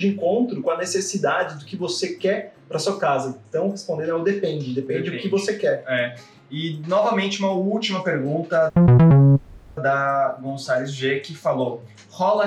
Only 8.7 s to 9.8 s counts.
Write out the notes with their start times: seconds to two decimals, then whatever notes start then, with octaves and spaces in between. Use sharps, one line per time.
8.76 F3
8.88 B2
8.99 E3
9.11 C#3